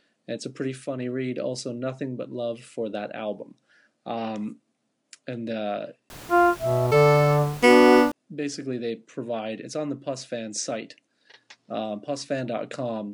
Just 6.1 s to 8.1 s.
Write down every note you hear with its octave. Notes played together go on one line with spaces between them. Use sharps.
F4 F5
B2 E5
D3 A4 D5
B3 D4 F#4